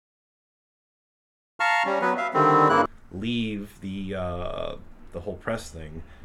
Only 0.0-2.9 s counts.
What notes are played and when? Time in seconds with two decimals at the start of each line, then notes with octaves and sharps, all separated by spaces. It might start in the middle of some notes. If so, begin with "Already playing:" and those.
1.60 F5 A5 A#5 C#6 F6
1.86 G3 C#4
2.01 F#3 B3 B4
2.17 E5 F5
2.34 D3 D#3 G3 C4
2.69 G2 C#3 A#3 E4 F#6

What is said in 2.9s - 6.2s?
leave the uh, the whole press thing,